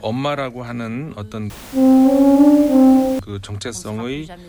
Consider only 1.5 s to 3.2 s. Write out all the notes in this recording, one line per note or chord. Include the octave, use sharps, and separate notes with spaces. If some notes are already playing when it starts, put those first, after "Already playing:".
C4
C#4
D4
C4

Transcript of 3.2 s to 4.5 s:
그 정체성의